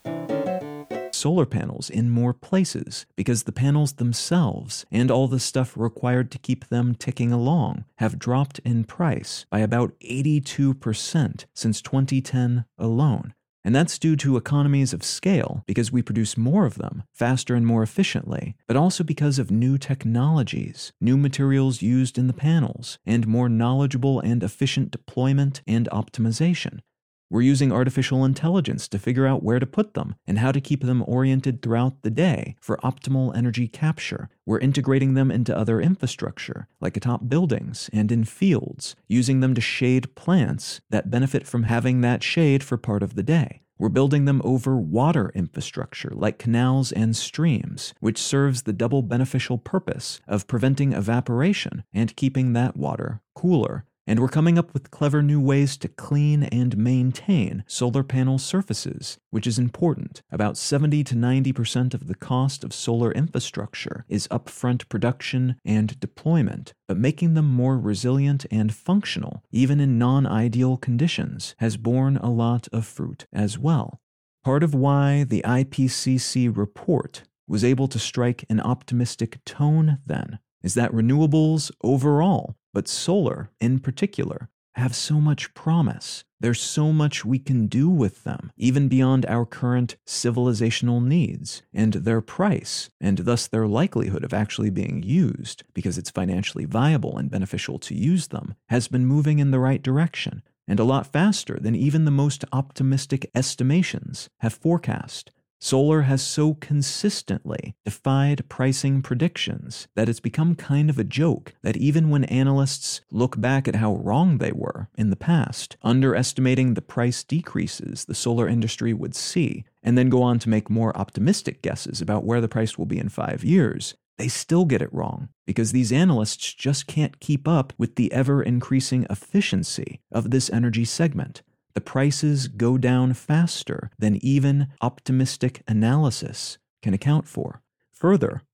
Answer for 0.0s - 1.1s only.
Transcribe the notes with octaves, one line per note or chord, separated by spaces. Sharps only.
C3 E3 D4
D3 D#3 C#4
F#3 C5 E5
D3
F#4 C5 D5 E5